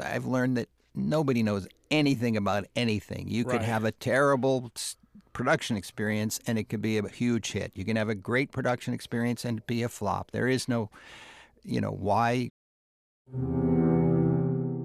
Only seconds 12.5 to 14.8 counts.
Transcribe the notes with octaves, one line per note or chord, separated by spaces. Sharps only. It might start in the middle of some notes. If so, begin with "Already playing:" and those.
E2 C3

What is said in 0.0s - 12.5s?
I've learned that nobody knows anything about anything. You could right. have a terrible production experience and it could be a huge hit. You can have a great production experience and be a flop. There is no you know why